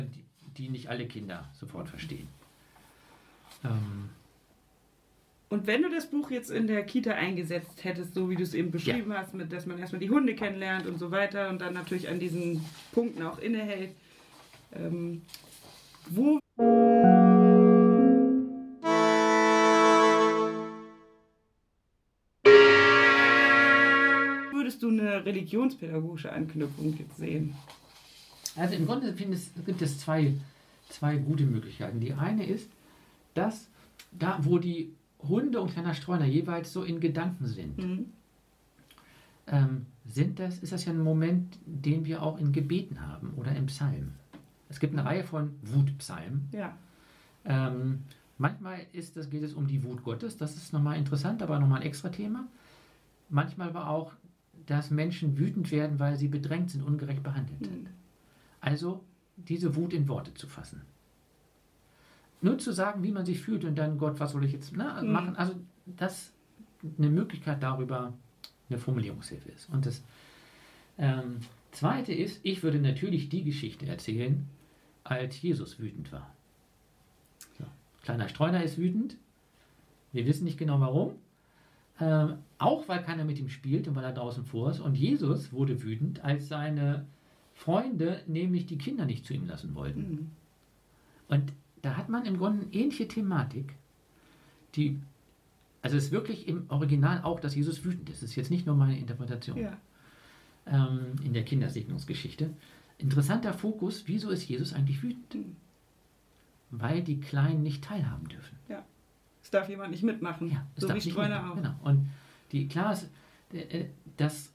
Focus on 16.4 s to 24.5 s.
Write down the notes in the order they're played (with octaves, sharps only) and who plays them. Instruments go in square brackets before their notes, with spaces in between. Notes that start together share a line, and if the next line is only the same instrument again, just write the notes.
[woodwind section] C#2 A#3 [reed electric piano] A#4
[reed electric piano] F#3 F#5
C4
[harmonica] E3 A3 E4
[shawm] C#4 [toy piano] G#4 [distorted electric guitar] A#4 D5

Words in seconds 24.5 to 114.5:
würdest du eine religionspädagogische Anknüpfung jetzt sehen? Also im Grunde finde ich, gibt es zwei, zwei gute Möglichkeiten. Die eine ist, dass da, wo die Hunde und kleiner Streuner jeweils so in Gedanken sind, Mhm. ähm, sind das, ist das ja ein Moment, den wir auch in Gebeten haben oder im Psalm. Es gibt eine Reihe von Wutpsalmen. Ja. Ähm, manchmal ist das, geht es um die Wut Gottes, das ist nochmal interessant, aber nochmal ein extra Thema. Manchmal aber auch, dass Menschen wütend werden, weil sie bedrängt sind, ungerecht behandelt Mhm. sind. Also diese Wut in Worte zu fassen. Nur zu sagen, wie man sich fühlt und dann, Gott, was soll ich jetzt ne, Mhm. machen? Also, dass eine Möglichkeit darüber eine Formulierungshilfe ist. Und das ähm, Zweite ist, ich würde natürlich die Geschichte erzählen, als Jesus wütend war. So. Kleiner Streuner ist wütend. Wir wissen nicht genau warum. Ähm, auch weil keiner mit ihm spielt und weil er draußen vor ist. Und Jesus wurde wütend, als seine Freunde nämlich die Kinder nicht zu ihm lassen wollten. Mhm. Und da hat man im Grunde eine ähnliche Thematik, die, also es ist wirklich im Original auch, dass Jesus wütend ist. Das ist jetzt nicht nur meine Interpretation Ja. ähm, in der Kindersegnungsgeschichte. Interessanter Fokus, wieso ist Jesus eigentlich wütend? Mhm. Weil die Kleinen nicht teilhaben dürfen. Es darf jemand nicht mitmachen. Ja, es so darf wie nicht Streuner auch. Genau. Und die, klar ist, äh, das